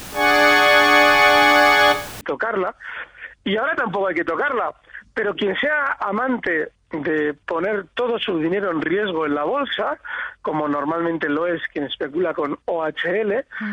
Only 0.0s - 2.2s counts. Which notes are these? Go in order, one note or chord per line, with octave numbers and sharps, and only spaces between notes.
D4 G#4 D5 F#5 G#5 C#6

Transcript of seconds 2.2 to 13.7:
tocarla. Y ahora tampoco hay que tocarla. Pero quien sea amante de poner todo su dinero en riesgo en la bolsa, como normalmente lo es quien especula con OHL,